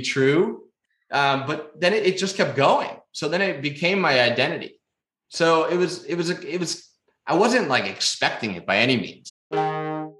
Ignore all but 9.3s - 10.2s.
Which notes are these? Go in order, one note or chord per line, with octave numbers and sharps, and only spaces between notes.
D#3 G#4 G5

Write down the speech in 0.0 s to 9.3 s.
true. Um, but then it, it just kept going. So then it became my identity. So it was, it was, it was I wasn't like expecting it by any means.